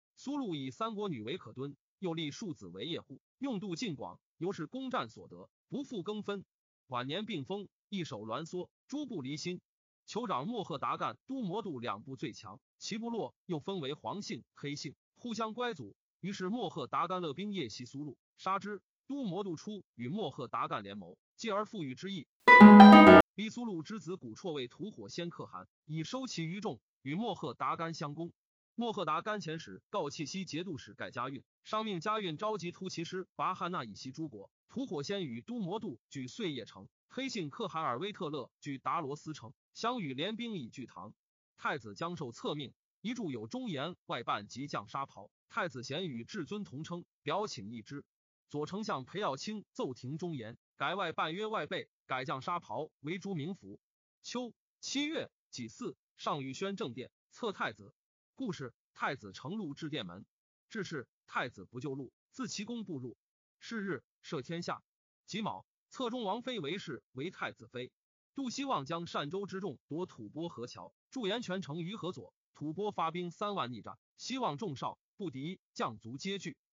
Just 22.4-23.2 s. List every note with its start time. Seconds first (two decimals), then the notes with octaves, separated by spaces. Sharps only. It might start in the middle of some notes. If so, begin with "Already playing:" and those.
22.48 B4
22.60 G#3
22.80 G5
22.92 D#4
23.07 F#2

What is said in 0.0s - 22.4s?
苏禄以三国女为可敦，又立庶子为业户，用度尽广，由是攻战所得，不复更分。晚年病风，一手挛缩，诸部离心。酋长莫赫达干、都摩度两部最强，其部落又分为黄姓、黑姓，互相乖阻。于是莫赫达干勒兵夜袭苏禄，杀之。都摩度出与莫赫达干联谋，继而赋予之意。